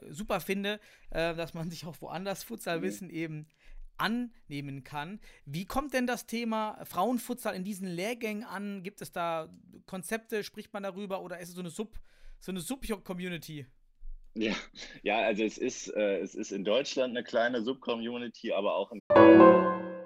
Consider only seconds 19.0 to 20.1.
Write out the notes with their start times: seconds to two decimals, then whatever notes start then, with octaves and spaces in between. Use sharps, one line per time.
19.10 D5
19.15 A2 B4 C#5
19.32 F#3
19.40 C5